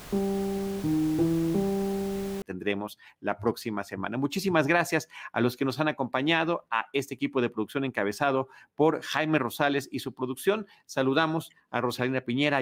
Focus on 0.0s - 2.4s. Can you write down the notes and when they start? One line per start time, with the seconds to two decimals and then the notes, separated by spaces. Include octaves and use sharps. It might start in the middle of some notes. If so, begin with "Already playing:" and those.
0.12 G3
0.84 D#3
1.18 E3
1.54 G3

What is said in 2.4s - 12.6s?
tendremos la próxima semana. Muchísimas gracias a los que nos han acompañado, a este equipo de producción encabezado por Jaime Rosales y su producción. Saludamos a Rosalina Piñera